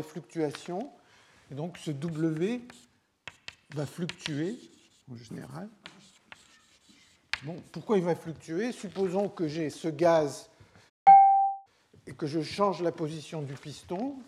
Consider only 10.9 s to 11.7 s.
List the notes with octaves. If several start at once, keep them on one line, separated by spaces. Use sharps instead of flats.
G5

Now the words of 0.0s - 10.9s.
fluctuations. Et donc, ce W va fluctuer en général. Bon, pourquoi il va fluctuer? Supposons que j'ai ce gaz